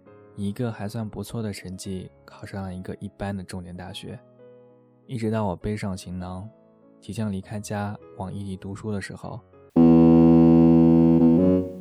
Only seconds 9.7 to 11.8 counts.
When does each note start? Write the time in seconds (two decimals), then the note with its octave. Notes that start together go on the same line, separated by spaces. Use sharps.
9.76 E2
11.20 E2
11.38 F#2